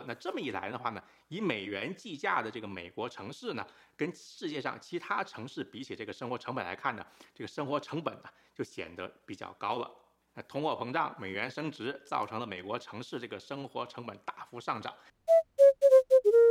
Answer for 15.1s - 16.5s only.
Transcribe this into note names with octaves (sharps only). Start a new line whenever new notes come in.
E5
C#5
C#5
C5
C5
G#4
A#4